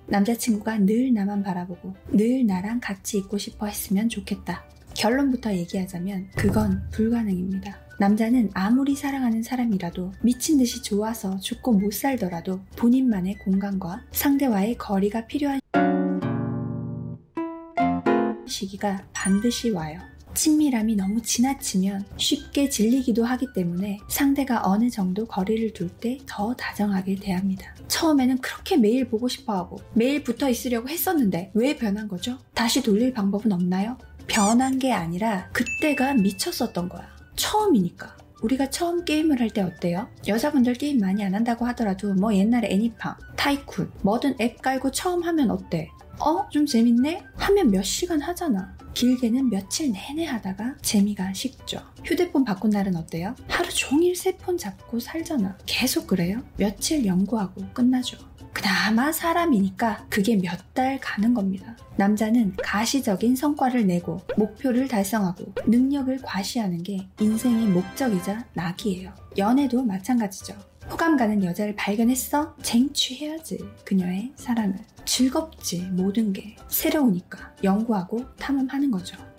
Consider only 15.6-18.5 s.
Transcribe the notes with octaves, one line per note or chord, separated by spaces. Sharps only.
F#3 C#4 D4 F#4 C#5 F5
E2 A#2 C#3
E4
F2 C4 F5
A3 C4 F4 G#4 A#4 B4